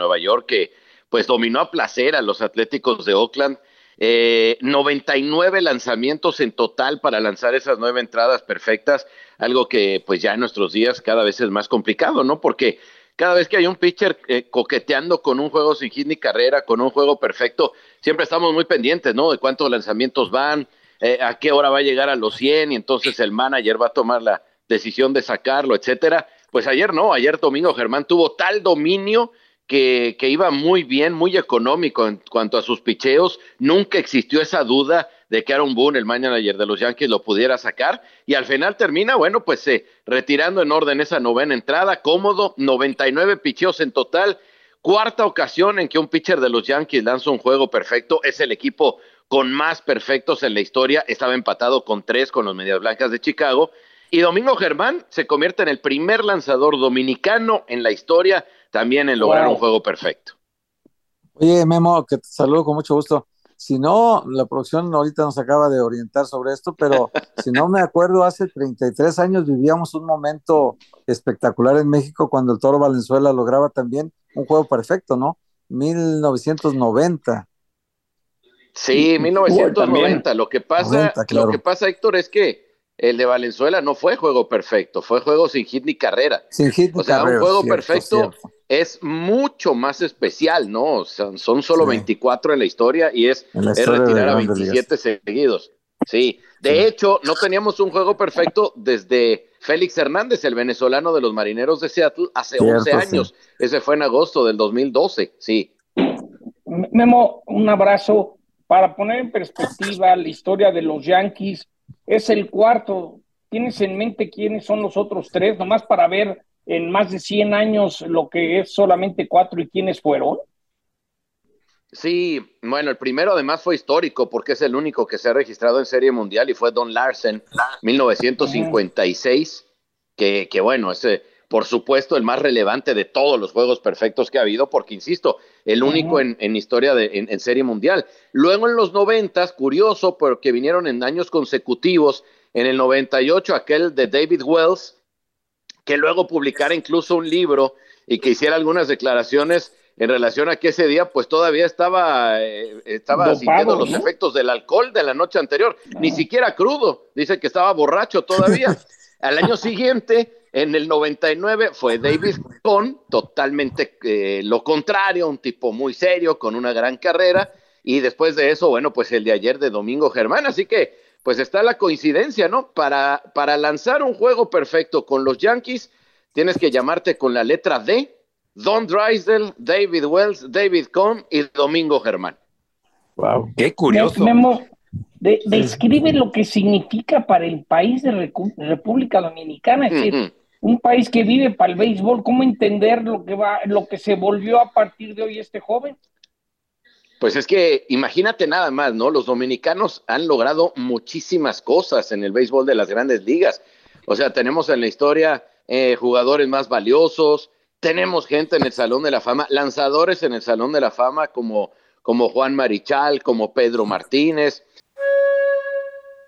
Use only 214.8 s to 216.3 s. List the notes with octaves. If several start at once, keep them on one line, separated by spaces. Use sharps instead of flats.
C#5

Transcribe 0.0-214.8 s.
Nueva York, que pues dominó a placer a los Atléticos de Oakland. Eh, 99 lanzamientos en total para lanzar esas nueve entradas perfectas, algo que pues ya en nuestros días cada vez es más complicado, ¿no? Porque cada vez que hay un pitcher eh, coqueteando con un juego sin hit ni carrera, con un juego perfecto, siempre estamos muy pendientes, ¿no? De cuántos lanzamientos van, eh, a qué hora va a llegar a los 100 y entonces el manager va a tomar la decisión de sacarlo, etcétera. Pues ayer no, ayer Domingo Germán tuvo tal dominio que, iba muy bien, muy económico en cuanto a sus picheos. Nunca existió esa duda de que Aaron Boone, el manager de los Yankees, lo pudiera sacar. Y al final termina, bueno, pues eh, retirando en orden esa novena entrada, cómodo, 99 picheos en total. Cuarta ocasión en que un pitcher de los Yankees lanza un juego perfecto. Es el equipo con más perfectos en la historia. Estaba empatado con tres con los Medias Blancas de Chicago. Y Domingo Germán se convierte en el primer lanzador dominicano en la historia también en lograr un juego perfecto. Oye, Memo, que te saludo con mucho gusto. Si no, la producción ahorita nos acaba de orientar sobre esto, pero si no me acuerdo, hace 33 años vivíamos un momento espectacular en México cuando el Toro Valenzuela lograba también un juego perfecto, ¿no? 1990. Sí, 1990. Lo que pasa, lo que pasa, Héctor, es que el de Valenzuela no fue juego perfecto, fue juego sin hit ni carrera. Sin hit ni o sea, un juego perfecto es mucho más especial, ¿no? son solo 24 en la historia y es, retirar a 27 seguidos. Sí, de hecho, no teníamos un juego perfecto desde Félix Hernández, el venezolano de los Marineros de Seattle, hace 11 años. Ese fue en agosto del 2012, sí. Memo, un abrazo. Para poner en perspectiva la historia de los Yankees, es el cuarto. ¿Tienes en mente quiénes son los otros tres? Nomás para ver en más de 100 años lo que es solamente cuatro y quiénes fueron. Sí, bueno, el primero además fue histórico porque es el único que se ha registrado en Serie Mundial y fue Don Larsen, 1956, que, que bueno, ese por supuesto, el más relevante de todos los juegos perfectos que ha habido, porque insisto, el único en, historia de, en, serie mundial. Luego en los noventas, curioso, porque vinieron en años consecutivos, en el 98 aquel de David Wells, que luego publicara incluso un libro y que hiciera algunas declaraciones en relación a que ese día pues todavía estaba, eh, estaba sintiendo los efectos del alcohol de la noche anterior, ni siquiera crudo, dice que estaba borracho todavía. Al año siguiente en el 99 fue David Cohn, totalmente eh, lo contrario, un tipo muy serio, con una gran carrera. Y después de eso, bueno, pues el de ayer de Domingo Germán. Así que, pues está la coincidencia, ¿no? Para, para lanzar un juego perfecto con los Yankees, tienes que llamarte con la letra D, Don Drysdale, David Wells, David Cohn y Domingo Germán. Wow, qué curioso. Memo, describe lo que significa para el país de República Dominicana. Es decir, un país que vive para el béisbol, ¿cómo entender lo que va, lo que se volvió a partir de hoy este joven? Pues es que imagínate nada más, ¿no? Los dominicanos han logrado muchísimas cosas en el béisbol de las grandes ligas. O sea, tenemos en la historia eh, jugadores más valiosos, tenemos gente en el Salón de la Fama, lanzadores en el Salón de la Fama como, como Juan Marichal, como Pedro Martínez.